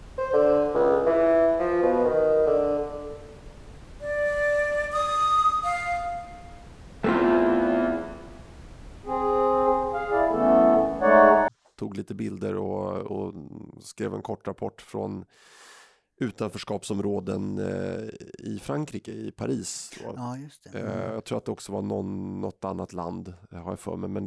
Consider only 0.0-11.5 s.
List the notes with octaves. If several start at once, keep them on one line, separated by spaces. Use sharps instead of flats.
C5
D3
C#2
E3
F3
B2
D#3
D3
D5
D#6
F5
E2 A3 C4 F4
C4 G#4
G#4 F5
E4 D5
F#2 E3 A3 B3 A4
G#3 A3 D#4 C#5 D5 F#5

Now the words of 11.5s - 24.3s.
tog lite bilder och, och, skrev en kort rapport från utanförskapsområden eh, i Frankrike, i Paris. Ja, just det. Mm. Jag tror att det också var någon, något annat land, har jag för mig, men